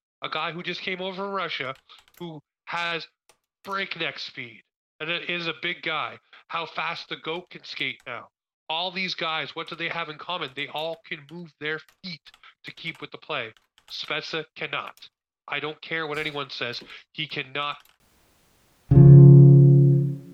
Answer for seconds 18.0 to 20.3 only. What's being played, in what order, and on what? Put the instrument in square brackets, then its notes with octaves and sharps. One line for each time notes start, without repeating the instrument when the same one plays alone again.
[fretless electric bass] C#3 F3